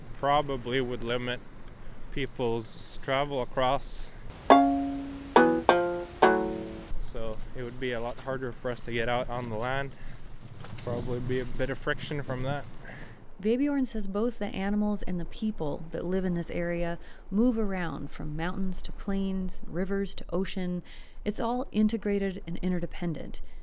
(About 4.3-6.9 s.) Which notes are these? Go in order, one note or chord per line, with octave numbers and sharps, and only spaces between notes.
C#4 F5
E3 F#3 B3
F3
E3 F#3 A3